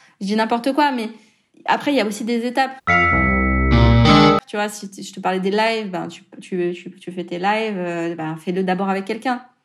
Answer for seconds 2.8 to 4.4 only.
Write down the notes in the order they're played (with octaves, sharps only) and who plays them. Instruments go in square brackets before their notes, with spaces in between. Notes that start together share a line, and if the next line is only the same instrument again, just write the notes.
[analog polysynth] F2 F5 [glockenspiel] E6 B6 C#7
[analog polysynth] C2
[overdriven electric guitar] A#2
[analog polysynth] G#3 D4 C#7 [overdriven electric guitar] A#4 G5 [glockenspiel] D#6 E6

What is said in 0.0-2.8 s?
Je dis n'importe quoi, mais après, il y a aussi des étapes.